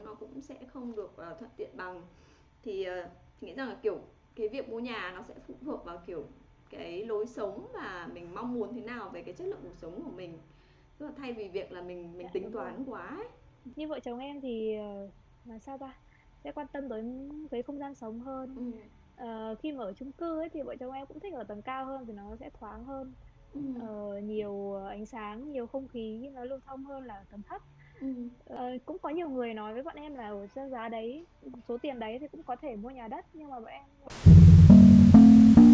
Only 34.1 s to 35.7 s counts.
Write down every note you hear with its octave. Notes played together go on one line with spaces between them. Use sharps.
G1 F2 D3 E3
G3 A#3
A3 C4
A#3 D4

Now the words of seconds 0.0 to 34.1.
nó cũng sẽ không được uh, thuận tiện bằng. Thì uh, thì nghĩ rằng là kiểu cái việc mua nhà nó sẽ phụ thuộc vào kiểu cái lối sống và mình mong muốn thế nào về cái chất lượng cuộc sống của mình. Tức là thay vì việc là mình mình dạ, tính toán quá ấy. như vợ chồng em thì ờ, là sao ta? Sẽ quan tâm tới cái không gian sống hơn. Ừ. ờ, khi mà ở chung cư ấy thì vợ chồng em cũng thích ở tầng cao hơn thì nó sẽ thoáng hơn ừ. ờ, nhiều ánh sáng nhiều không khí nó lưu thông hơn là tầng thấp ừ. ờ, cũng có nhiều người nói với bọn em là ở giá đấy số tiền đấy thì cũng có thể mua nhà đất nhưng mà bọn em bọn